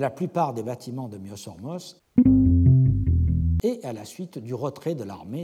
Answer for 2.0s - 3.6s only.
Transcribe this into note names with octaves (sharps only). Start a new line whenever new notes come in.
B3
G1 C4
F2
C3
G1
E1
E2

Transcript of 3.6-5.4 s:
et à la suite du retrait de l'armée